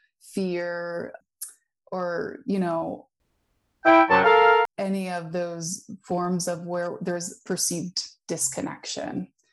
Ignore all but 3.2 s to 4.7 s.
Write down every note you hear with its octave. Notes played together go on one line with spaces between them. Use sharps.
E4 G5
F#2 C3 F#3 A5
A4 A#4 F5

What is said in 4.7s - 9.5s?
any of those forms of where there's perceived disconnection.